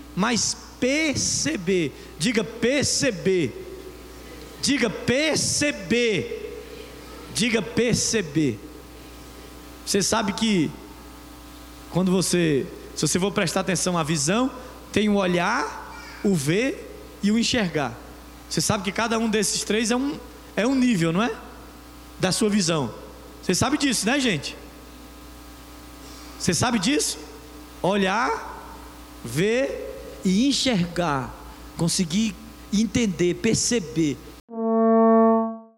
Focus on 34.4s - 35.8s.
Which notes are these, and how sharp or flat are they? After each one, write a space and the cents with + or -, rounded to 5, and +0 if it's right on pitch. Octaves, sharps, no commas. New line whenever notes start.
A3 +40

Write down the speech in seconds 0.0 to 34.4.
mas perceber. Diga perceber. Diga perceber. Diga perceber. Você sabe que quando você, se você for prestar atenção à visão, tem o olhar, o ver e o enxergar. Você sabe que cada um desses três é um, é um nível, não é? Da sua visão. Você sabe disso, né, gente? Você sabe disso? Olhar, ver e enxergar. Conseguir entender, perceber.